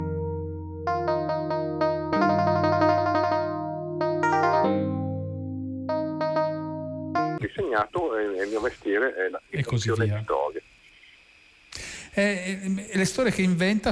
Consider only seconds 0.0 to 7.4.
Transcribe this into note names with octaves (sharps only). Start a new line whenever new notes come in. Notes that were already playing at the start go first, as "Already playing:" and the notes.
Already playing: F2 D#3 A#4
F4
D#4
D#4
D#4
D#4
G2 D#3 D#4
F4
D#4
F4
D#4
F4
D#4
F4
D#4
F4
D#4
F4
D#4
F4
D#4
D#4
A#4
G4
F4
D#4
G2 D#3 C4
D#4
D#4
D#4
D#3 F4